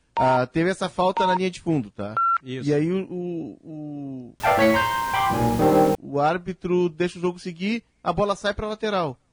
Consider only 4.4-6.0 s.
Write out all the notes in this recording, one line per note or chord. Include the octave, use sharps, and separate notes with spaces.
B4 D5 E5 F5 G5 A5
A2 C#5 B6 C#7
A#5 C6 G6
G5 B5 C6 D6
B1 A#2 G#5
D#3 G3 C4 D4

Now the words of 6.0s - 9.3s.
o, o árbitro deixa o jogo seguir, a bola sai pra lateral.